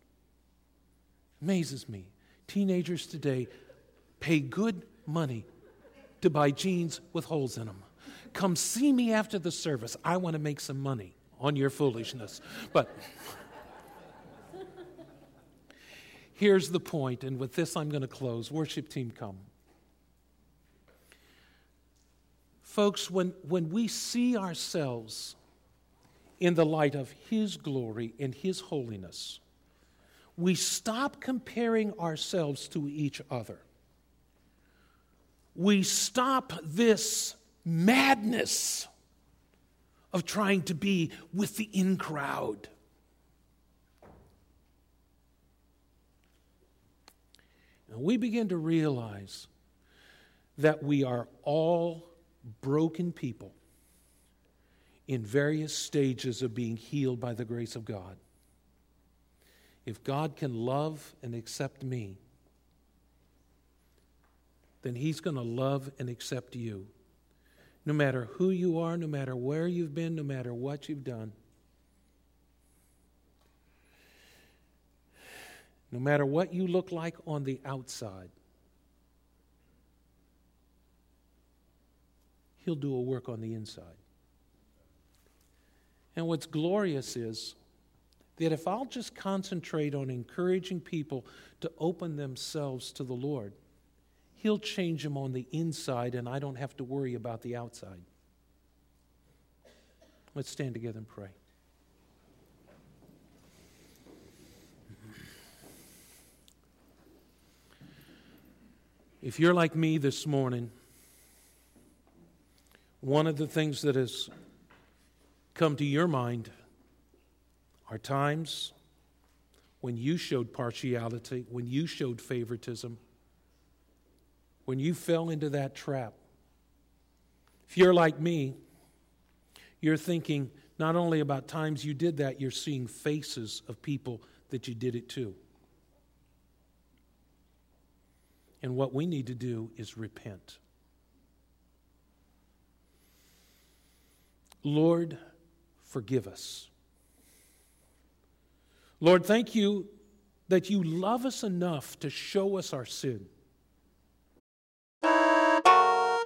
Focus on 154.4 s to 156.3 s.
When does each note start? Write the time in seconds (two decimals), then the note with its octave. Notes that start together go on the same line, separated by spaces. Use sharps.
155.04 E3 D#4 E4 C#5
155.65 C#3 A3 F#4 A#4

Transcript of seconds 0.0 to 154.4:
Amazes me. Teenagers today pay good money to buy jeans with holes in them. Come see me after the service. I want to make some money on your foolishness. But here's the point, and with this I'm going to close. Worship team, come. Folks, when, when we see ourselves in the light of His glory and His holiness, we stop comparing ourselves to each other. We stop this madness of trying to be with the in crowd. And we begin to realize that we are all broken people in various stages of being healed by the grace of God. If God can love and accept me, then He's going to love and accept you. No matter who you are, no matter where you've been, no matter what you've done. No matter what you look like on the outside, He'll do a work on the inside. And what's glorious is that if I'll just concentrate on encouraging people to open themselves to the Lord, He'll change them on the inside, and I don't have to worry about the outside. Let's stand together and pray. If you're like me this morning, one of the things that has come to your mind are times when you showed partiality, when you showed favoritism when you fell into that trap. If you're like me, you're thinking not only about times you did that, you're seeing faces of people that you did it to. And what we need to do is repent. Lord, forgive us. Lord, thank you that you love us enough to show us our sin.